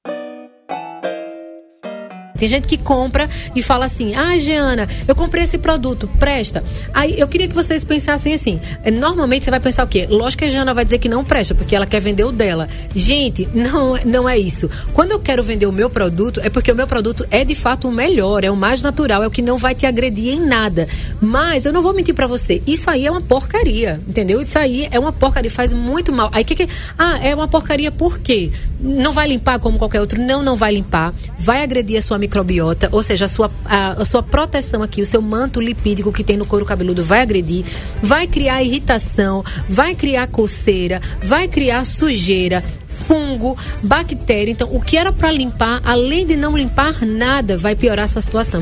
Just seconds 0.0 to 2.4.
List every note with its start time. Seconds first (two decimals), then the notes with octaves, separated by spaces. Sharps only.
0.05 B3 D#4 D5
0.69 E3 F#5 A5
1.03 E4 A#4 C5 D#5 F5
1.83 G3 A#3 D#5
2.10 F#3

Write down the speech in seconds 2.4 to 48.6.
Tem gente que compra e fala assim: ah, Giana, eu comprei esse produto, presta. Aí eu queria que vocês pensassem assim. é, Normalmente você vai pensar o quê? Lógico que a Giana vai dizer que não presta, porque ela quer vender o dela. Gente, não, não é isso. Quando eu quero vender o meu produto, é porque o meu produto é de fato o melhor, é o mais natural, é o que não vai te agredir em nada. Mas eu não vou mentir pra você, isso aí é uma porcaria, entendeu? Isso aí é uma porcaria, faz muito mal. Aí que que. Ah, é uma porcaria por quê? Não vai limpar como qualquer outro? Não, não vai limpar. Vai agredir a sua microbiota, ou seja, a sua, a, a sua proteção aqui, o seu manto lipídico que tem no couro cabeludo vai agredir, vai criar irritação, vai criar coceira, vai criar sujeira fungo, bactéria. Então, o que era para limpar, além de não limpar nada, vai piorar essa situação.